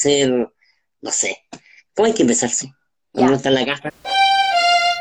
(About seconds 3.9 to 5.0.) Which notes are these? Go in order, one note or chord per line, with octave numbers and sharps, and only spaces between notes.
G5
F5